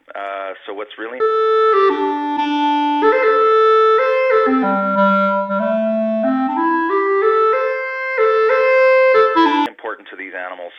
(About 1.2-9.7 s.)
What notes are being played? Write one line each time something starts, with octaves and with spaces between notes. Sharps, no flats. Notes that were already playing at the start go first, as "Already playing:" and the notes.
Already playing: A4
G4
D4
D4
A4
C5
A4
C5
A4
C4
G3
G3
G3
A3
C4
D4
E4
G4
A4
C5
A4
C5
A4
E4
D4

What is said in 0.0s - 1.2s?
Uh, so what's really